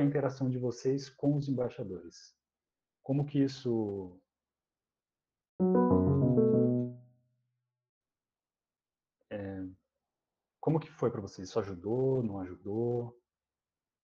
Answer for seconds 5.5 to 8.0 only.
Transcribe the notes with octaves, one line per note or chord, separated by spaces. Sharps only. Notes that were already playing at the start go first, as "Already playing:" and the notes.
F#3
B3
F#2
C#3
B2
A3
B2